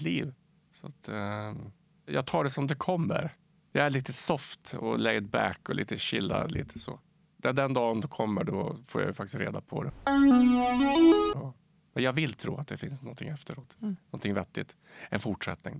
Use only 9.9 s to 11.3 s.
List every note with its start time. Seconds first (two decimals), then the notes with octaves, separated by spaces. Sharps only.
10.07 C#4
10.31 B3
10.80 C#4
10.95 E4
11.12 G#4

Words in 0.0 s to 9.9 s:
liv. Så att, eh, jag tar det som det kommer. Jag är lite soft och laid back och lite chillad. Lite så. Där den dagen det kommer då får jag ju faktiskt reda på det.